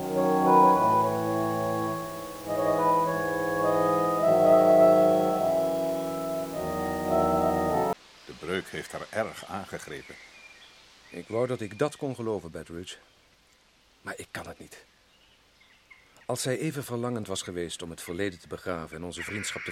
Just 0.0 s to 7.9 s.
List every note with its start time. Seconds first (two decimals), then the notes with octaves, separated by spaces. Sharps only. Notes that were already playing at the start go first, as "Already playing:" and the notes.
Already playing: F#2 D#3 F#3
0.16 C#5
0.46 B4
0.63 C#5
0.75 A2 E3 B4
1.03 C#5
1.90 G#2 E3
2.48 D#5
2.57 C#5
2.65 D#5
2.77 B4
3.06 G#2 E3 C#5
3.64 D#5
4.22 G#2 D#3 F#3 E5
4.44 D#5
4.50 E5
4.79 E5
5.38 F#2 E3
6.53 E2 D#3 F#3 D#5
7.11 E5
7.36 E5
7.40 D#5
7.69 C#3 F#3 A4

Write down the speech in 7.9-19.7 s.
De breuk heeft haar erg aangegrepen. Ik wou dat ik dat kon geloven, Bedridge. Maar ik kan het niet. Als zij even verlangend was geweest om het verleden te begraven en onze vriendschap te